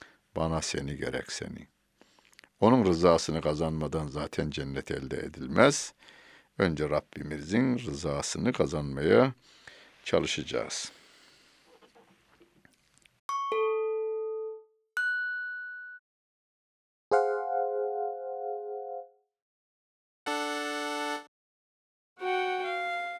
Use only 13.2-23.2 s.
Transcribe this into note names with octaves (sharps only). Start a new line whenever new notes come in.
C#6
A4
F#6
G#4 C5 F5 F#5
D4 A4 F#5
F#4 F#5 G5
F5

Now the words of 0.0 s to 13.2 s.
Bana seni gerek seni. Onun rızasını kazanmadan zaten cennet elde edilmez. Önce Rabbimizin rızasını kazanmaya çalışacağız.